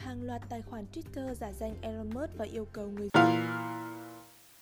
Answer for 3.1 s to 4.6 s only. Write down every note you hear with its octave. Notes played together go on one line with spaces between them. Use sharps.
A#2 E3 F5